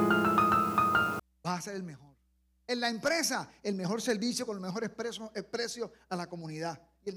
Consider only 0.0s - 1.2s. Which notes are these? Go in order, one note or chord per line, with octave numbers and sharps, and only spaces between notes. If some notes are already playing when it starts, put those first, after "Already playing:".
Already playing: A2 F3 G#3 D#6
F6
E6
D#6
E6
D#6
F6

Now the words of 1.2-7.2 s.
vas a ser el mejor. En la empresa, el mejor servicio con el mejor precio a la comunidad y el